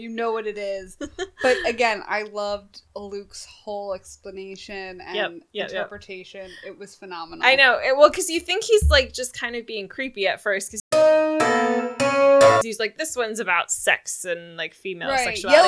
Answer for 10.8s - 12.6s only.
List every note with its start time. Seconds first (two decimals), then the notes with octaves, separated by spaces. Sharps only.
10.92 D#4
11.40 A#3 B3 A4
12.00 C#4
12.41 A2 E5 F5